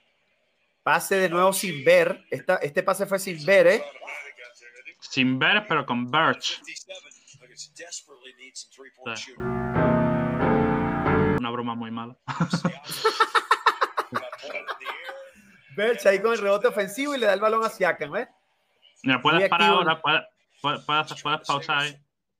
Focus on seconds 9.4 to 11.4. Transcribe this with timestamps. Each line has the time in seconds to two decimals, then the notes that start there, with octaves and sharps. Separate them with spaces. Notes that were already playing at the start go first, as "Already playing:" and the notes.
Already playing: C2 A#2 F#3
9.74 E2 C3 F3 A#3 D#4
10.39 F#1 F2 D3 F3
11.05 F#1 F#2 D3 G3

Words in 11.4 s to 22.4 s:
una broma muy mala. Birch ahí con el rebote ofensivo y le da el balón a Siakam, ¿eh? Mira, Muy puedes parar ahora, puedes, puedes, puedes- pausar ahí.